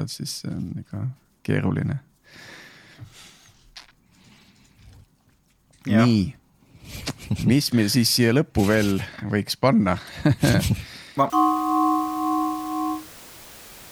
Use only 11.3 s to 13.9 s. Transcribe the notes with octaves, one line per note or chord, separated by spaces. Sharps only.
D#4 F#5 C6 C#6